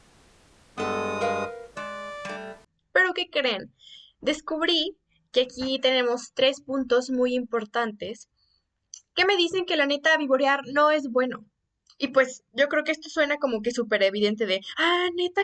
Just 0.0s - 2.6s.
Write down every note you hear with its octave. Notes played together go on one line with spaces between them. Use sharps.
G2 G#3 B3 A4 D#6
A#4 B4 F5
G#3 D5
G3 A3